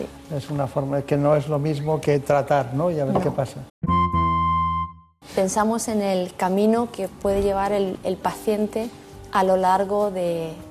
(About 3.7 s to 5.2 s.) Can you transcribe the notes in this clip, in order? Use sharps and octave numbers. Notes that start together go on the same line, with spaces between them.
E3
F2 F3 C6
E2 E3 C6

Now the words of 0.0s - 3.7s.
es una forma que no es lo mismo que tratar, ¿no? Y a ver qué pasa.